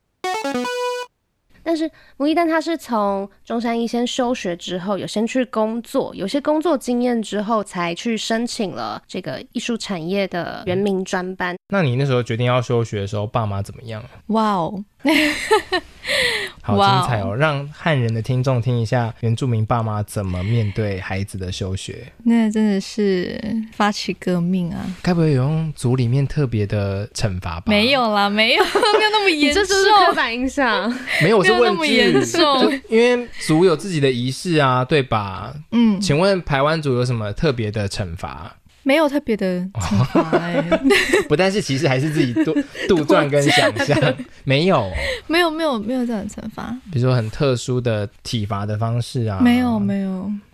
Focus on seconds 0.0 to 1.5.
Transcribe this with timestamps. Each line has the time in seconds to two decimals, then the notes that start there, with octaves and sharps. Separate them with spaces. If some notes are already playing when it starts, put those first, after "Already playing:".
0.24 F#4
0.34 A4
0.44 C#4
0.54 B3
0.65 B4